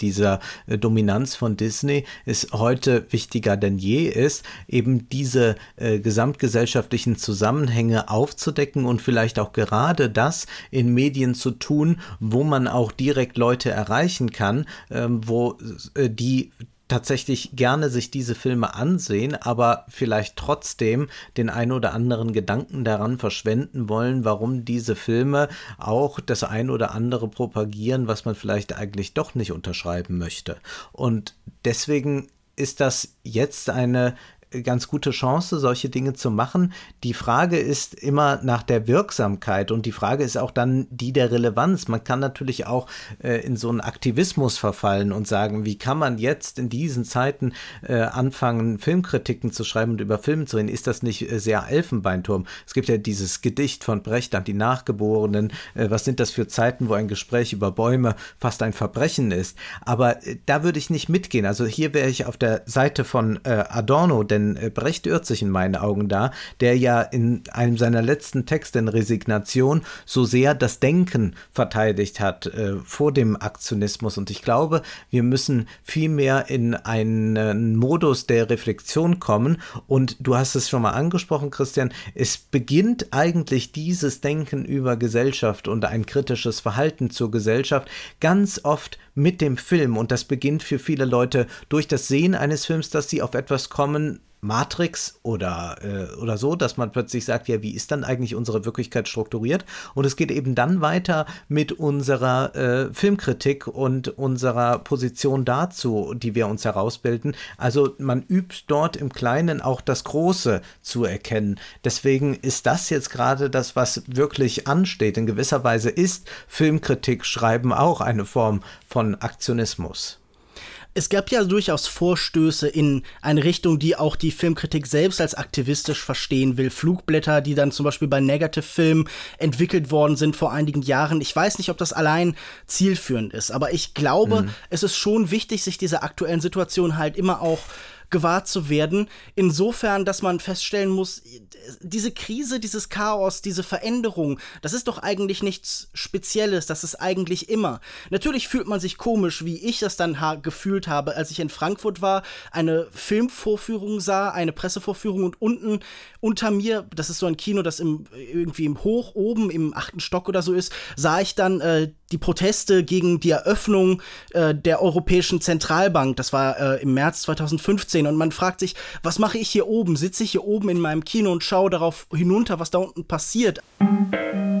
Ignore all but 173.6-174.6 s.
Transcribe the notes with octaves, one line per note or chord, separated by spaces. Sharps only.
G3 G#3
D#4 A#4 C5 C#5 E5
G3 D#5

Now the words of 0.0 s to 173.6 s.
dieser äh, Dominanz von Disney, es heute wichtiger denn je ist, eben diese äh, gesamtgesellschaftlichen Zusammenhänge aufzudecken und vielleicht auch gerade das in Medien zu tun, wo man auch direkt Leute erreichen kann, äh, wo äh, die tatsächlich gerne sich diese Filme ansehen, aber vielleicht trotzdem den ein oder anderen Gedanken daran verschwenden wollen, warum diese Filme auch das ein oder andere propagieren, was man vielleicht eigentlich doch nicht unterschreiben möchte. Und deswegen ist das jetzt eine ganz gute Chance, solche Dinge zu machen. Die Frage ist immer nach der Wirksamkeit und die Frage ist auch dann die der Relevanz. Man kann natürlich auch äh, in so einen Aktivismus verfallen und sagen, wie kann man jetzt in diesen Zeiten äh, anfangen, Filmkritiken zu schreiben und über Filme zu reden? Ist das nicht äh, sehr Elfenbeinturm? Es gibt ja dieses Gedicht von Brecht an die Nachgeborenen. Äh, was sind das für Zeiten, wo ein Gespräch über Bäume fast ein Verbrechen ist? Aber äh, da würde ich nicht mitgehen. Also hier wäre ich auf der Seite von äh, Adorno, denn denn äh, Brecht irrt sich in meinen Augen da, der ja in einem seiner letzten Texte in Resignation so sehr das Denken verteidigt hat äh, vor dem Aktionismus. Und ich glaube, wir müssen viel mehr in einen Modus der Reflexion kommen. Und du hast es schon mal angesprochen, Christian, es beginnt eigentlich dieses Denken über Gesellschaft und ein kritisches Verhalten zur Gesellschaft ganz oft mit dem Film. Und das beginnt für viele Leute durch das Sehen eines Films, dass sie auf etwas kommen, Matrix oder, äh, oder so, dass man plötzlich sagt, ja, wie ist dann eigentlich unsere Wirklichkeit strukturiert? Und es geht eben dann weiter mit unserer äh, Filmkritik und unserer Position dazu, die wir uns herausbilden. Also man übt dort im Kleinen auch das Große zu erkennen. Deswegen ist das jetzt gerade das, was wirklich ansteht. In gewisser Weise ist Filmkritik schreiben auch eine Form von Aktionismus es gab ja durchaus Vorstöße in eine Richtung, die auch die Filmkritik selbst als aktivistisch verstehen will. Flugblätter, die dann zum Beispiel bei Negative Film entwickelt worden sind vor einigen Jahren. Ich weiß nicht, ob das allein zielführend ist, aber ich glaube, mhm. es ist schon wichtig, sich dieser aktuellen Situation halt immer auch gewahrt zu werden. Insofern, dass man feststellen muss, diese Krise, dieses Chaos, diese Veränderung, das ist doch eigentlich nichts Spezielles, das ist eigentlich immer. Natürlich fühlt man sich komisch, wie ich das dann ha gefühlt habe, als ich in Frankfurt war, eine Filmvorführung sah, eine Pressevorführung und unten unter mir, das ist so ein Kino, das im, irgendwie im Hoch oben im achten Stock oder so ist, sah ich dann äh, die Proteste gegen die Eröffnung äh, der Europäischen Zentralbank. Das war äh, im März 2015 und man fragt sich, was mache ich hier oben? Sitze ich hier oben in meinem Kino und schaue darauf hinunter, was da unten passiert?